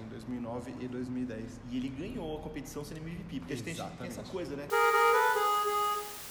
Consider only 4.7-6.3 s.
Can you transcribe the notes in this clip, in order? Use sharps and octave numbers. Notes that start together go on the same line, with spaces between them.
G#4 A#4
G#4 A#4
A4 B4
G#4
G#4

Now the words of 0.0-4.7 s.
Em 2009 e 2010. E ele ganhou a competição sendo MVP, porque a gente tem, Exatamente. essa coisa, né?